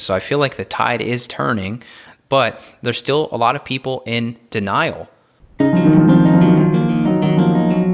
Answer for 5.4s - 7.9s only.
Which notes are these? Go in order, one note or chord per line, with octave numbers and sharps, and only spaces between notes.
C#3 D#4
F3
F#3
D#3
G#2 F3
F3 C4
D#4
F3
D#3 F#3
D#3 F3
A#3
D#3
F#3 D#4
D#3 F#3
F3 A#3
D#4
F#3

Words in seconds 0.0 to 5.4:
So I feel like the tide is turning but there's still a lot of people in denial.